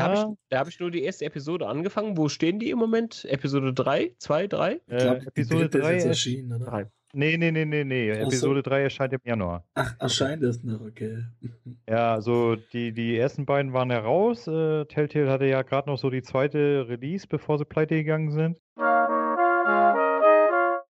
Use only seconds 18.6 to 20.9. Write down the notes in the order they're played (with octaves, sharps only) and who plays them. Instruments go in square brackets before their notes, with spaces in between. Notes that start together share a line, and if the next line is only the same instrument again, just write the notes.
[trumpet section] A#3 D#4 C#5 F5
A#3 D#4 C#5
F4 C#5 F5
G#3 F4 C#5 F5
C#4 A#4 D#5
D#4 G#4 D#5
F4 C#5 F5